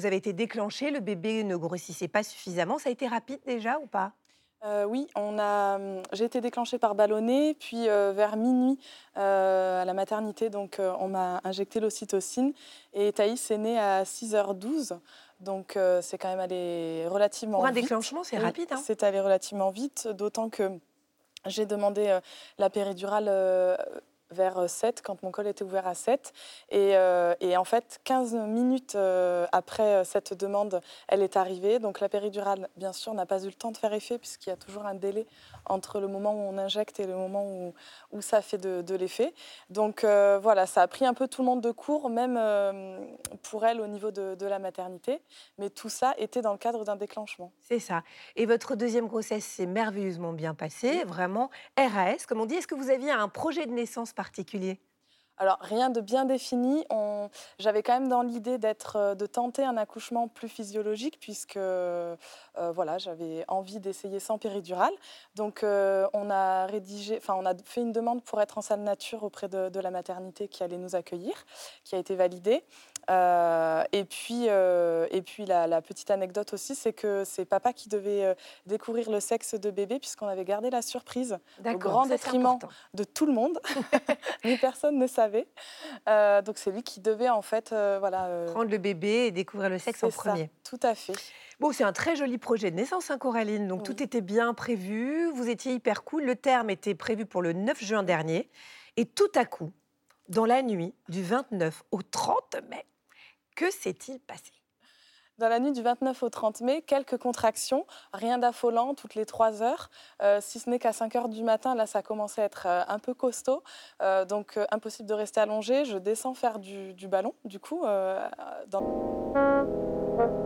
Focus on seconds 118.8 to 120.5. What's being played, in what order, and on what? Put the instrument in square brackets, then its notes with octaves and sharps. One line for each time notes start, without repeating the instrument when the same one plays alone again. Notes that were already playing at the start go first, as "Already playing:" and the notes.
Already playing: [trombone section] A#2 F#3 A3 C4 D#4
[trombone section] E2 C3 E3 G#3 [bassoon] C#4
[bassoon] A#3